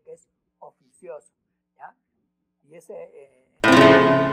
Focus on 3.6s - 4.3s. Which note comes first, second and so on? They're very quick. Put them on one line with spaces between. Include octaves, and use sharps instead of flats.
A2 C4 F3 C#3 A3